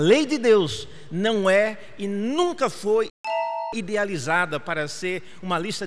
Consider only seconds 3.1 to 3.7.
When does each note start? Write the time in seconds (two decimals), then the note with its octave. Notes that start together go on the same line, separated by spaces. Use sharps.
3.24 A5
3.27 E5
3.30 A#5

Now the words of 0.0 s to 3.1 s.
lei de Deus não é e nunca foi